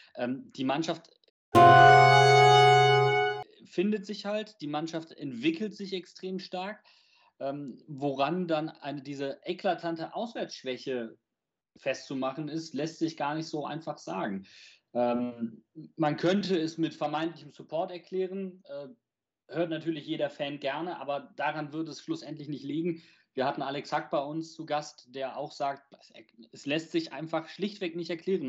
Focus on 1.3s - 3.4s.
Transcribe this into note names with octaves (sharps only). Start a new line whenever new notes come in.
C3 F4 G#4 F#5